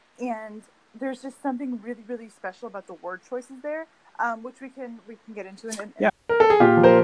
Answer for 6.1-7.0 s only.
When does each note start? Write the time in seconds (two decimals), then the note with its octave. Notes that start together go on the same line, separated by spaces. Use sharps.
6.29 A#4
6.40 A4
6.50 G#4
6.60 A#2 F4 G4
6.77 F3
6.83 A#4 C5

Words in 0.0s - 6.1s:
and there's just something really, really special about the word choices there, um, which we can we can get into in, in Yeah.